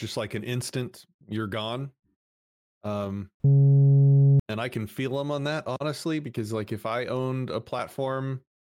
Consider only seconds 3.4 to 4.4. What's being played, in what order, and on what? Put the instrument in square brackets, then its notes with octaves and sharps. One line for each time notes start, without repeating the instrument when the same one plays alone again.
[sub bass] C#3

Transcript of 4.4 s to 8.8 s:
and I can feel them on that honestly because like if I owned a platform,